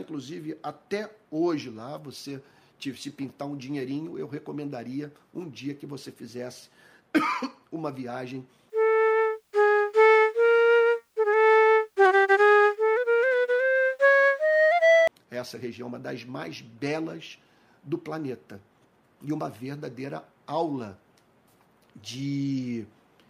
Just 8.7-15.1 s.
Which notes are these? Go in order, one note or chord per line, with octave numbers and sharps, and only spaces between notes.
A4
G#4
A4
A#4
A4
G#4
A4
G4
F#4
G4
G4
G#4
A4
B4
A#4
C5
B4
B4
C5
C#5
D#5
F5
E5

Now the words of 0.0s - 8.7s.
inclusive, até hoje lá. Você se pintar um dinheirinho, eu recomendaria um dia que você fizesse uma viagem